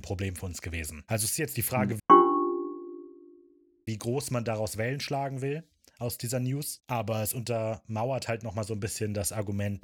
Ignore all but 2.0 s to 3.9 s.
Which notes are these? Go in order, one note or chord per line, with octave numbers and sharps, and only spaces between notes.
C#4 D4 F4 G4 A#4 C#6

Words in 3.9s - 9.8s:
wie groß man daraus Wellen schlagen will aus dieser News, aber es untermauert halt nochmal so ein bisschen das Argument,